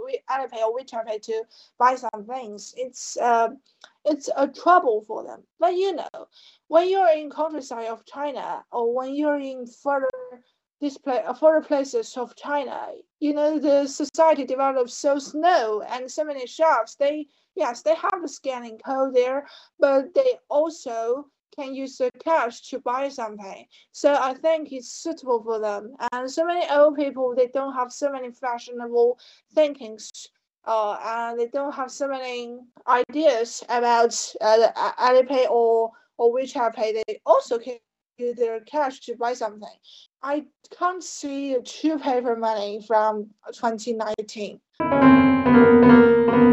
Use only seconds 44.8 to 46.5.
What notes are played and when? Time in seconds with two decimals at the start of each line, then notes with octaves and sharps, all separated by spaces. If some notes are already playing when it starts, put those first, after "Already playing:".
Already playing: D#4 E4
44.92 C#4
45.02 C4
45.46 B3
45.54 A#3
45.61 B3
45.83 B3
45.89 A#3
46.28 A#3
46.33 B3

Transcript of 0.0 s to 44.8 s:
Alipay or WeChat Pay to buy some things it's uh, it's a trouble for them but you know when you're in countryside of China or when you're in further place, further places of China, you know, the society develops so slow and so many shops, they, yes, they have a scanning code there, but they also can use the cash to buy something. So I think it's suitable for them. And so many old people, they don't have so many fashionable thinkings. Uh, and they don't have so many ideas about uh, Alipay or or WeChat Pay. They also can their cash to buy something. I can't see the true paper money from 2019.